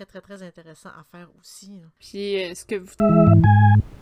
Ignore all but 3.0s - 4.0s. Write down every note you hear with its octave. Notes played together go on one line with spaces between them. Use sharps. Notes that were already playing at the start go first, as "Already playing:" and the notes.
Already playing: G#3 E5
E3
G#2
G#2 G#5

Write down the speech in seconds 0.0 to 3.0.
très, très intéressant à faire aussi. Puis, euh, ce que vous ne